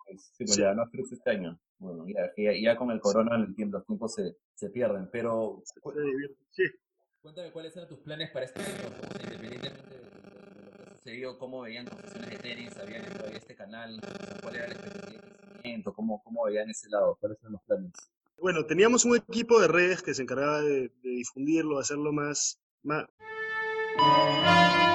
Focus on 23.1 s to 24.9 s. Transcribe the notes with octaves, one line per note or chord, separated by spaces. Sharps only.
A4
D3 C#4 D#4 B5
G2 F3 D#4 F4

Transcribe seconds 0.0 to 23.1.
pues. Sí, pues Sí. ya no Fritz este año. Bueno, ya, ya, ya con el corona el tiempo, los tiempos se, se pierden, pero. Sí. cuéntame cuáles eran tus planes para este año, o sea, independientemente de, de- de lo que ha sucedido, cómo veían tus sesiones de tenis, habían entrado a este canal, cuál era la expectativa de crecimiento, cómo, cómo veían ese lado, cuáles eran los planes. Bueno, teníamos un equipo de redes que se encargaba de, de difundirlo, hacerlo más, más,